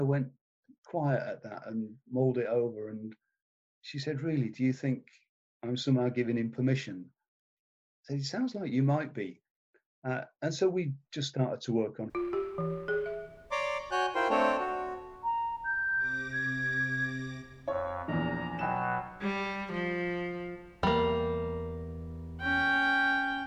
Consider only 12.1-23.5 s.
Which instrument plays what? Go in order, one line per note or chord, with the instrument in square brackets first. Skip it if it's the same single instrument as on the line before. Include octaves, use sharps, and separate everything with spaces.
[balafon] F4
G4
E3
G#4
E5
[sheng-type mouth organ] C#5 D5 A#5 C6 D6
F#4 C#5 G#5 F#6 G6
E4 F4 A#4 C5 G5 C6
A3 C4 D4 A4 C5 C#5
F#4
[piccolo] A#5
G6
[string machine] C3 D6 A#6
[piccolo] G#6
[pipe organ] F2 [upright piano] C#5
[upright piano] A#1 E2 [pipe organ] A#5
[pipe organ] B2 F#3 [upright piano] G5 G#5 E7
[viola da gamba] G3
F3
[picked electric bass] E2 [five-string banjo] G3 A#3
[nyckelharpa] C#4 G5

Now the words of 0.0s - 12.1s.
of went quiet at that and mulled it over. And she said, Really, do you think I'm somehow giving him permission? I said, It sounds like you might be. Uh, and so we just started to work on